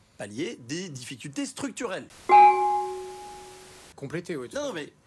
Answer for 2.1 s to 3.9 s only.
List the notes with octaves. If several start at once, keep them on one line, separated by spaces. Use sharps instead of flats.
F#4 G#5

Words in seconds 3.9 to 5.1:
Complété, oui. tout Non, non, mais